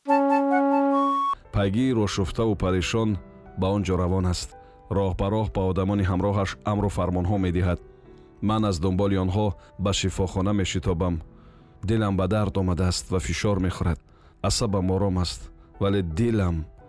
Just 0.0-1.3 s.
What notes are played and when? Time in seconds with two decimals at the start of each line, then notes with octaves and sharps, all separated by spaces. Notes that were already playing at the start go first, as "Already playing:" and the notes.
0.08 C#4 A5
0.30 A5
0.51 F#5
0.71 A5
0.92 C#6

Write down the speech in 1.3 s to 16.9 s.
пайгии рошуфтаву парешон ба он ҷо равон аст роҳ ба роҳ ба одамони ҳамроҳаш амру фармонҳо медиҳад ман аз дунболи онҳо ба шифохона мешитобам дилам ба дард омадааст ва фишор мехӯрад асабам ором аст вале дилам